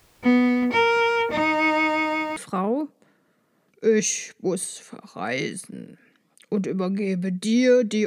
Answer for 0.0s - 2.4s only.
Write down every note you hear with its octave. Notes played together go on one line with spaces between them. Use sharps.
B3
A#4
D#4